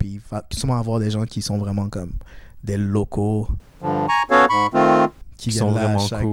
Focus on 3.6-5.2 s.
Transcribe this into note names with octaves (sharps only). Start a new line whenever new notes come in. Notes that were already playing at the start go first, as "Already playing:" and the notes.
G2 D3 F3
G#5 A#5 C#6
B3 C#4 F#4 A4 C#5 F5
G#2 B5 C#6
D#3 A3 C4 F4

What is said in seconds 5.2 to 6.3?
qui, Qui viennent sont vraiment chaque- cool.